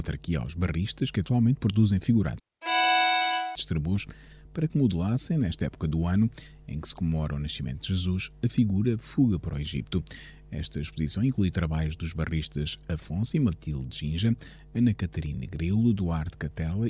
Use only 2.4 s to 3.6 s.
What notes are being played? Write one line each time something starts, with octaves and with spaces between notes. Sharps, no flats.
E4 F#5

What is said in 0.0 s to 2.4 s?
autarquia aos barristas que atualmente produzem figurados